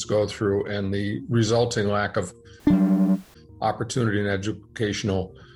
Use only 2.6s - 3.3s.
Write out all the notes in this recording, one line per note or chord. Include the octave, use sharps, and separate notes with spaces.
F#3 G3 D4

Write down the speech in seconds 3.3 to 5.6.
opportunity and educational